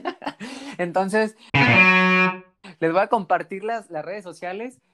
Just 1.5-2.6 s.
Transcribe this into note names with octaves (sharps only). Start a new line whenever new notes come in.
C#3
B3
A#2
F#3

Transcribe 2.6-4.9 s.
les voy a compartir las, las redes sociales.